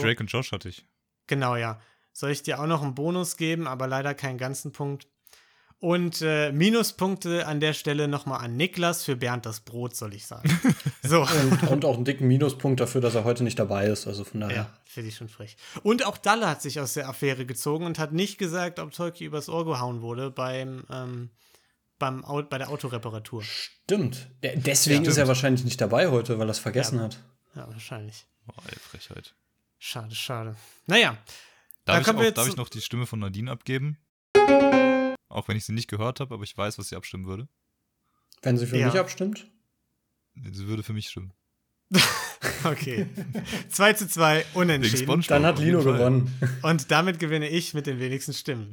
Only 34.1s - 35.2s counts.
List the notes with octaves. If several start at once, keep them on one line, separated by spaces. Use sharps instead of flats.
G#4
C#4
C#4
C4